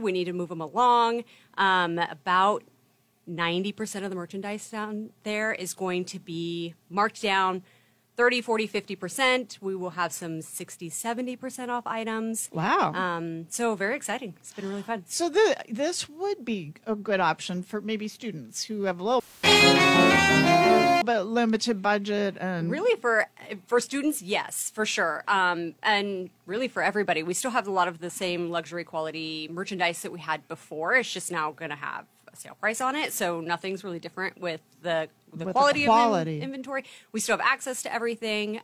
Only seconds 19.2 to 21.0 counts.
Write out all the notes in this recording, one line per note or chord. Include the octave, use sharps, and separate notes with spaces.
F2 G#4
C#3 F3
C#3 F#4
F3 A3 C#4
E2 G4
C3 D#3 G3
E3 F4
A3 D4 F#4
C#3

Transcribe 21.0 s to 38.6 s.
bit limited budget and really for for students, yes, for sure. Um, and really for everybody. We still have a lot of the same luxury quality merchandise that we had before. It's just now going to have a sale price on it, so nothing's really different with the the with quality, the quality. of in- inventory. We still have access to everything.